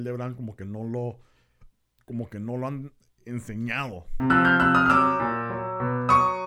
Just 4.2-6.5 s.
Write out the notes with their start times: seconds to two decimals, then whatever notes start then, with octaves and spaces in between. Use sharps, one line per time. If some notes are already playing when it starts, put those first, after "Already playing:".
Already playing: C3
4.30 F3 E6 F#6
4.45 F6 G6
4.60 C3 E6 F#6
4.75 D#6 F6
4.86 F6
4.90 F#3 D6 E6
5.20 A#2
5.50 F#3
5.80 B2
6.09 F#3 C#6 D#6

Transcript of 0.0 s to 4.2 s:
de Bran como que no lo como que no lo han enseñado